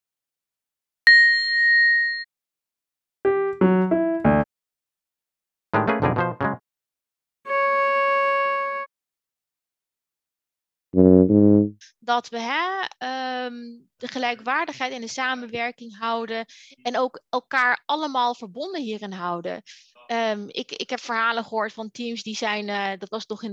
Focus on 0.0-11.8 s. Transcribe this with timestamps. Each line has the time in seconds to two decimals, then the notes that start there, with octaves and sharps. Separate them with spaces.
1.07 A#6
3.25 G4
3.61 F#3
3.91 E4
4.24 D2
5.74 A2 D#3 G#3 D4 G4
5.87 A3 A#3 C#4 G#4 B4
6.02 B1 F2 D3 G3 G#4 A#4
6.16 B2 F3 C5
6.41 C#3 F#3 G#3
7.48 C#5
10.95 F#2
11.29 G#2